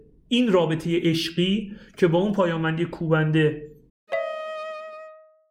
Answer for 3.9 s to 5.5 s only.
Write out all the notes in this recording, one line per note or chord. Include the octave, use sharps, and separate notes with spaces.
C#5 D#5 E5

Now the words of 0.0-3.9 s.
این رابطه عشقی که با اون پایامندی کوبنده